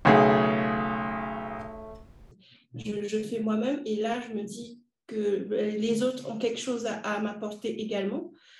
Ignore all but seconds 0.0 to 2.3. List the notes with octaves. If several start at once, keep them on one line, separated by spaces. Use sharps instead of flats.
B1 C#3 A3 C#4 G#4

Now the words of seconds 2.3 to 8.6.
je, je fais moi-même, et là, je me dis, que les autres ont quelque chose à, m'apporter également.